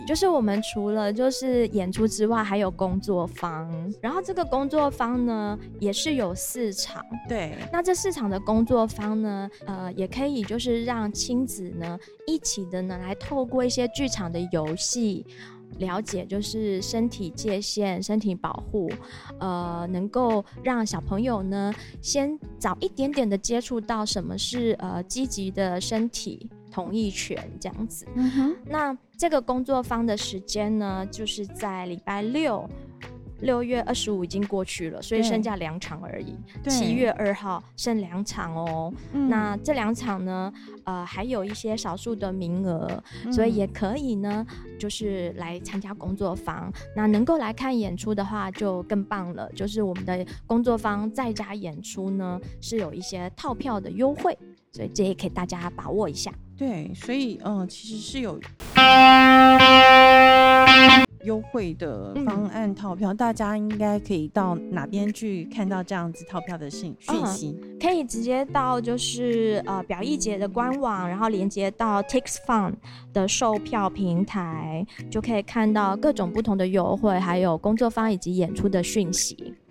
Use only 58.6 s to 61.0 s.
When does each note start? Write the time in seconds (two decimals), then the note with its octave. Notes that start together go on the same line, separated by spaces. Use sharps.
58.78 C4
59.60 C4
60.67 C4
60.89 C4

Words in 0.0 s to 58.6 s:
就是我们除了就是演出之外，还有工作坊。然后这个工作坊呢，也是有四场。对。那这四场的工作坊呢，呃，也可以就是让亲子呢一起的呢来透过一些剧场的游戏，了解就是身体界限、身体保护，呃，能够让小朋友呢先早一点点的接触到什么是呃积极的身体。同意权这样子，那这个工作坊的时间呢，就是在礼拜六，六月二十五已经过去了，所以剩下两场而已。七月二号剩两场哦，那这两场呢，呃，还有一些少数的名额，所以也可以呢，就是来参加工作坊。那能够来看演出的话，就更棒了。就是我们的工作坊在家演出呢，是有一些套票的优惠。所以这也可以大家把握一下。对，所以嗯，其实是有